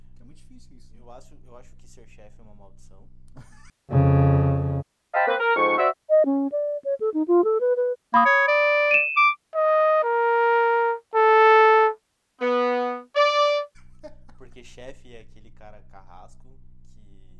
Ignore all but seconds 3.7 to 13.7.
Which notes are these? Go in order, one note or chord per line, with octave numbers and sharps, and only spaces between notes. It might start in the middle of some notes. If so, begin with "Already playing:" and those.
F2 C#3
C5 D#5 F5 G5 A5 B5
A#3 C4 B4
A#4
F2 G#2 C#6
F#4 C5 D5 E5
D#5
C#4
D5
C#5
A4
D#4
F4
A4
B4
B4
A#3 B5 D#6
C#5
D5
D#7 E7
D6
D#5
A#4
A4
B3
D5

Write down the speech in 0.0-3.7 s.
Que é muito difícil isso. né? Eu acho, eu acho que ser chefe é uma maldição.